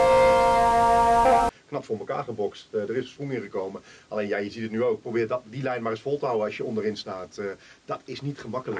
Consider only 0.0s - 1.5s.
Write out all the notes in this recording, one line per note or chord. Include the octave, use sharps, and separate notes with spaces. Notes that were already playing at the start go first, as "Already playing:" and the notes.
Already playing: A#3 C5
C4
A#3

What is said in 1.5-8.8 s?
knap voor elkaar gebokst. Eh, er is schoen in gekomen. Alleen ja, je ziet het nu ook. Probeer dat, die lijn maar eens vol te houden als je onderin staat. Eh, dat is niet gemakkelijk.